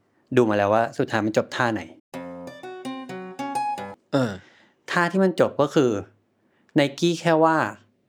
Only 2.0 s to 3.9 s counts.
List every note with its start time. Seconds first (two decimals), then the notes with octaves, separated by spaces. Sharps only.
2.14 F2
2.47 D5
2.63 F#4
2.85 C4
3.09 F#3
3.39 C#4
3.55 G#5
3.78 G2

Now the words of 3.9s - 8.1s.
เออท่าที่มันจบก็คือไนกี้แค่ว่า